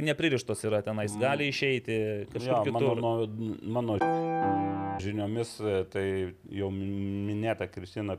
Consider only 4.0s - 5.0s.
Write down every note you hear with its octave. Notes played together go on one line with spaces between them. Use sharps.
E3 G5
G2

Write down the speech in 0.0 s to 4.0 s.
nepririštos yra tenais, gali išeiti kažkur mano, kitur. mano, mano